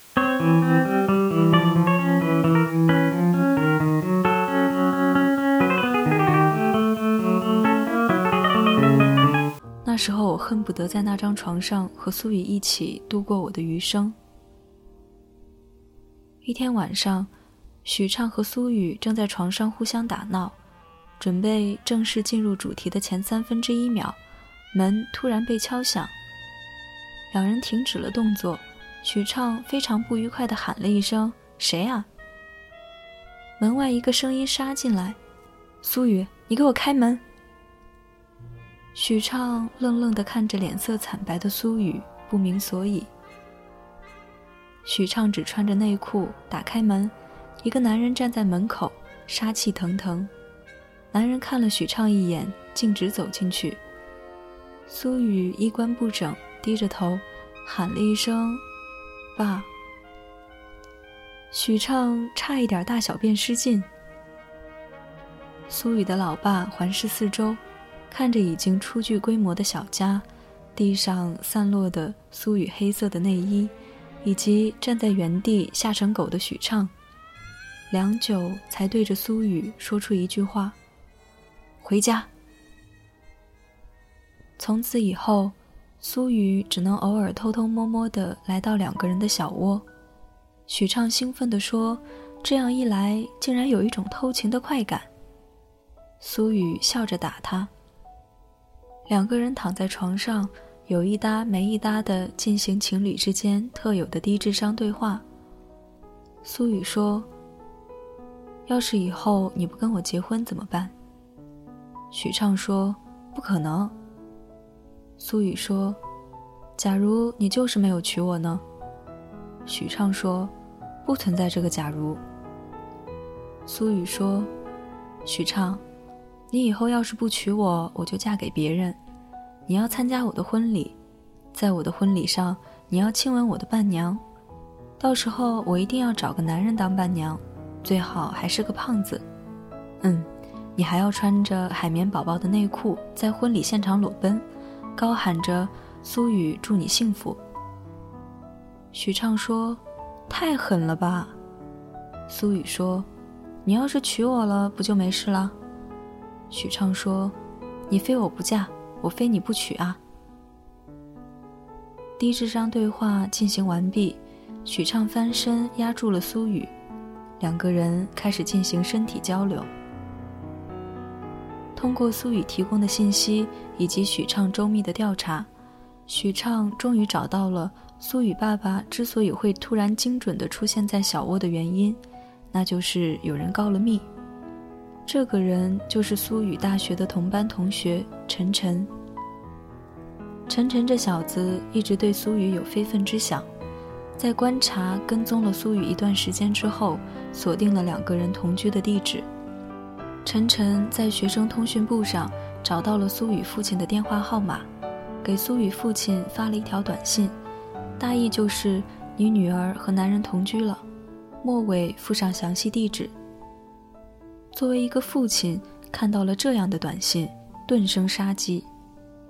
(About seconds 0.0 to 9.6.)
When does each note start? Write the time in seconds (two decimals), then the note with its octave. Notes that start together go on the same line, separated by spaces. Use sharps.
0.17 C4 C#5
0.40 E3
0.62 C4
0.85 G3
1.09 G3
1.31 E3
1.53 F3 D5
1.76 F3
1.87 C#5
1.99 C#4
2.21 E3 B4
2.44 E3
2.55 A#4
2.66 E3
2.89 C#4 B4
3.12 F3
3.34 C#4
3.57 D#3 A#4
3.80 D#3
4.02 F#3
4.25 F#3 A4
4.48 C#4
4.70 F#3
4.93 C#4
5.15 C#4
5.38 C#4
5.60 F#3 B4
5.70 C5
5.78 B4
5.83 B3
5.94 G#4
6.06 D#3
6.11 G#4
6.19 G4
6.27 D#3 F#4
6.34 G4
6.51 A3
6.74 A3
6.97 A3
7.19 F#3
7.42 A3
7.64 C#4 A4
7.87 A#3 E4
8.09 F#3 E4
8.25 A4
8.32 F#3 G#4
8.44 D#5
8.50 D5
8.54 A3
8.66 D#5
8.77 C#3
8.83 E5
9.00 G#3 D#5
9.17 D5
9.23 D3
9.34 G#5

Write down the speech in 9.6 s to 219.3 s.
：“那时候我恨不得在那张床上和苏雨一起度过我的余生。”一天晚上。许畅和苏雨正在床上互相打闹，准备正式进入主题的前三分之一秒，门突然被敲响。两人停止了动作，许畅非常不愉快地喊了一声：“谁啊？”门外一个声音杀进来：“苏雨，你给我开门！”许畅愣愣地看着脸色惨白的苏雨，不明所以。许畅只穿着内裤，打开门。一个男人站在门口，杀气腾腾。男人看了许畅一眼，径直走进去。苏雨衣冠不整，低着头，喊了一声：“爸。”许畅差一点大小便失禁。苏雨的老爸环视四周，看着已经初具规模的小家，地上散落的苏雨黑色的内衣，以及站在原地吓成狗的许畅。良久，才对着苏雨说出一句话：“回家。”从此以后，苏雨只能偶尔偷偷摸摸的来到两个人的小窝。许畅兴奋地说：“这样一来，竟然有一种偷情的快感。”苏雨笑着打他。两个人躺在床上，有一搭没一搭的进行情侣之间特有的低智商对话。苏雨说。要是以后你不跟我结婚怎么办？许畅说：“不可能。”苏雨说：“假如你就是没有娶我呢？”许畅说：“不存在这个假如。”苏雨说：“许畅，你以后要是不娶我，我就嫁给别人。你要参加我的婚礼，在我的婚礼上，你要亲吻我的伴娘。到时候我一定要找个男人当伴娘。”最好还是个胖子，嗯，你还要穿着海绵宝宝的内裤在婚礼现场裸奔，高喊着“苏雨祝你幸福”。许畅说：“太狠了吧？”苏雨说：“你要是娶我了，不就没事了？”许畅说：“你非我不嫁，我非你不娶啊！”低智商对话进行完毕，许畅翻身压住了苏雨。两个人开始进行身体交流。通过苏雨提供的信息以及许畅周密的调查，许畅终于找到了苏雨爸爸之所以会突然精准地出现在小窝的原因，那就是有人告了密。这个人就是苏雨大学的同班同学陈晨。陈晨这小子一直对苏雨有非分之想，在观察跟踪了苏雨一段时间之后，锁定了两个人同居的地址。晨晨在学生通讯簿上找到了苏雨父亲的电话号码，给苏雨父亲发了一条短信，大意就是你女儿和男人同居了，末尾附上详细地址。作为一个父亲，看到了这样的短信，顿生杀机。